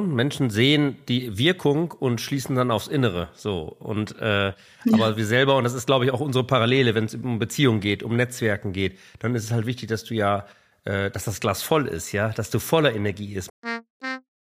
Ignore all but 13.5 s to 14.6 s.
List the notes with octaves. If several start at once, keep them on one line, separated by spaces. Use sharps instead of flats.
A#3
C4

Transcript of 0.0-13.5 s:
Menschen sehen die Wirkung und schließen dann aufs Innere. So. Und äh, aber ja. wir selber, und das ist, glaube ich, auch unsere Parallele, wenn es um Beziehungen geht, um Netzwerken geht, dann ist es halt wichtig, dass du ja dass das Glas voll ist, ja, dass du voller Energie ist.